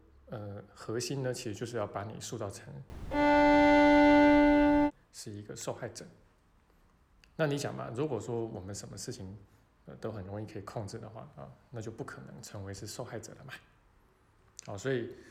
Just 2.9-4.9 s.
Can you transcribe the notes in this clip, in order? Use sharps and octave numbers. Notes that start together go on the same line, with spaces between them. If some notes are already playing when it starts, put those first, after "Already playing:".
D4 G4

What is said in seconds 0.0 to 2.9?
呃核心呢，其实就是要把你塑造成